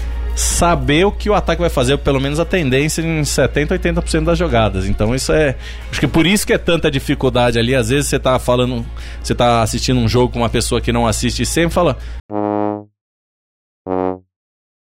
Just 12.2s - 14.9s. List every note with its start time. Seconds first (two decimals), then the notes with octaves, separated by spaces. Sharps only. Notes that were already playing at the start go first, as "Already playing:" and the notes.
12.31 G#2
13.86 F#2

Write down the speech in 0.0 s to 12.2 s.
saber o que o ataque vai fazer, pelo menos a tendência em 70, 80% das jogadas. Então isso é. Acho que por isso que é tanta dificuldade ali. Às vezes você tá falando, você tá assistindo um jogo com uma pessoa que não assiste sempre fala.